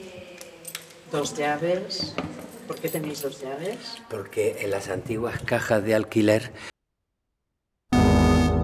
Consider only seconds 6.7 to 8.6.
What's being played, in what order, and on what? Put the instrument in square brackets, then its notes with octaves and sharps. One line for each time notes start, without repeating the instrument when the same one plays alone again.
[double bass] G#1 E2 [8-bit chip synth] B3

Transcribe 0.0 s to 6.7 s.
Dos llaves. ¿Por qué tenéis dos llaves? Porque en las antiguas cajas de alquiler,